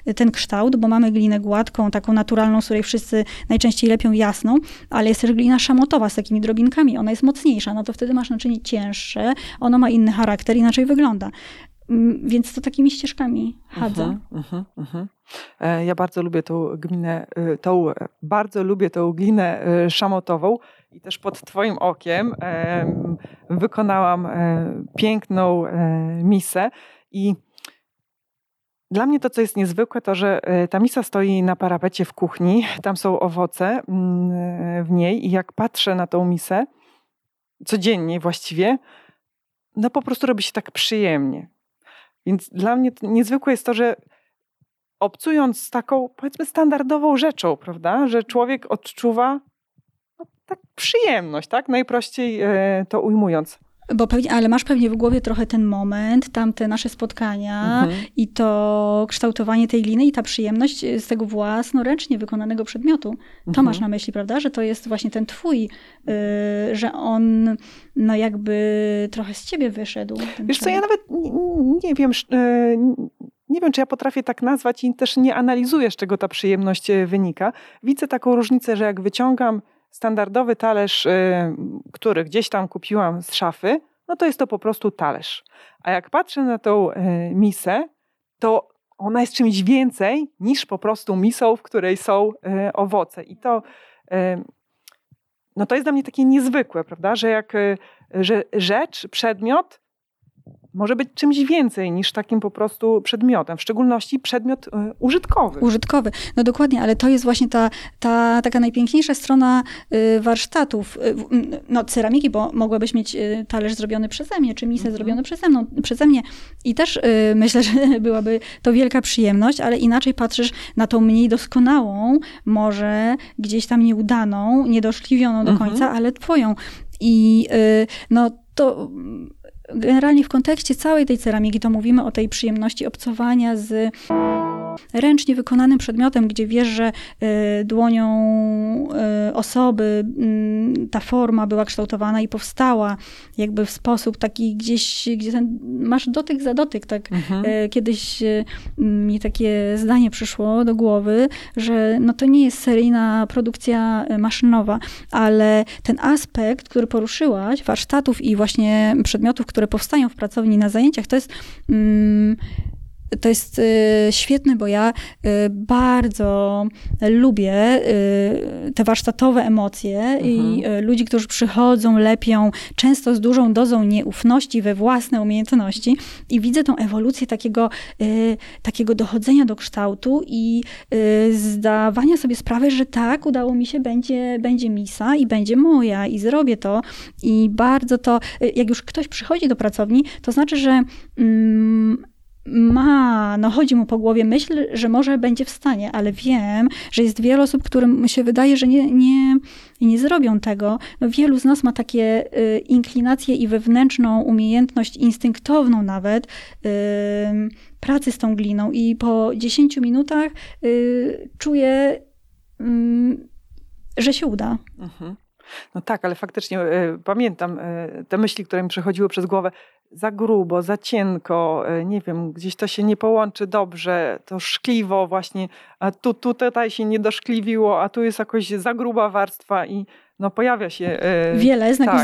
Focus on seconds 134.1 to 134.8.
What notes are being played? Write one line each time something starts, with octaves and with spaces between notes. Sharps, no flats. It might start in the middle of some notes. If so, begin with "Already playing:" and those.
Already playing: G2 E3 A3 E4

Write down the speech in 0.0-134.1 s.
ten kształt, bo mamy glinę gładką, taką naturalną, z której wszyscy najczęściej lepią jasną, ale jest też glina szamotowa z takimi drobinkami. Ona jest mocniejsza, no to wtedy masz naczynie cięższe, ono ma inny charakter, inaczej wygląda. Mm, więc to takimi ścieżkami chadza. Uh -huh, uh -huh, uh -huh. Ja bardzo lubię tą gminę, y, tą, bardzo lubię tą glinę szamotową i też pod twoim okiem wykonałam e, piękną e, misę i dla mnie to, co jest niezwykłe, to, że e, ta misa stoi na parapecie w kuchni, tam są owoce mm, w niej i jak patrzę na tą misę, codziennie właściwie, no po prostu robi się tak przyjemnie. Więc dla mnie niezwykłe jest to, że obcując z taką, powiedzmy, standardową rzeczą, prawda, że człowiek odczuwa no, tak przyjemność, tak? Najprościej e, to ujmując. Bo pewnie, ale masz pewnie w głowie trochę ten moment, tamte nasze spotkania mhm. i to kształtowanie tej gliny i ta przyjemność z tego własnoręcznie wykonanego przedmiotu. To mhm. masz na myśli, prawda? Że to jest właśnie ten twój, y, że on no jakby trochę z ciebie wyszedł. Wiesz co, ja nawet nie, nie wiem, y, nie wiem, czy ja potrafię tak nazwać i też nie analizuję, z czego ta przyjemność e, wynika. Widzę taką różnicę, że jak wyciągam standardowy talerz, e, który gdzieś tam kupiłam z szafy, no to jest to po prostu talerz. A jak patrzę na tą e, misę, to ona jest czymś więcej niż po prostu misą, w której są owoce. I to, no to jest dla mnie takie niezwykłe, prawda, że jak że rzecz, przedmiot może być czymś więcej niż takim po prostu przedmiotem, w szczególności przedmiot y, użytkowy. Użytkowy, no dokładnie, ale to jest właśnie ta, ta taka najpiękniejsza strona y, warsztatów, y, no ceramiki, bo mogłabyś mieć talerz zrobiony przeze mnie, czy misę mhm. zrobiony przeze, mną, przeze mnie i też myślę, że byłaby to wielka przyjemność, ale inaczej patrzysz na tą mniej doskonałą, może gdzieś tam nieudaną, niedoszliwioną do mhm. końca, ale twoją. I no to generalnie w kontekście całej tej ceramiki to mówimy o tej przyjemności obcowania z